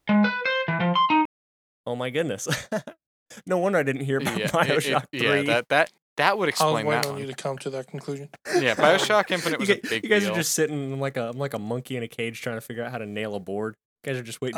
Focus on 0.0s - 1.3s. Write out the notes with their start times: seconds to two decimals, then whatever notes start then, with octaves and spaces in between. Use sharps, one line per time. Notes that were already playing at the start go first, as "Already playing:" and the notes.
0.09 G#3
0.24 B4
0.45 C5
0.68 E3
0.80 F3
0.95 C6
1.10 D#4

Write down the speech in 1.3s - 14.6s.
Oh my goodness. no wonder I didn't hear about yeah, it- it- BioShock 3. yeah, that that that would explain that. I was explain waiting that on one. you to come to that conclusion. Yeah, Bioshock Infinite was guys, a big you guys deal. are just sitting like a I'm like a monkey in a cage trying to figure out how to nail a board. You guys are just waiting.